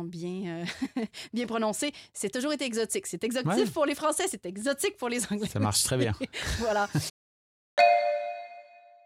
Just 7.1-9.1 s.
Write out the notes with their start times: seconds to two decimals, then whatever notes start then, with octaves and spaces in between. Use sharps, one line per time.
7.78 D5 F5 D#7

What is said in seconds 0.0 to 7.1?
bien, euh, bien prononcés. C'est toujours été exotique. C'est exotique Ouais. pour les Français, c'est exotique pour les Anglais. Ça marche très bien. voilà.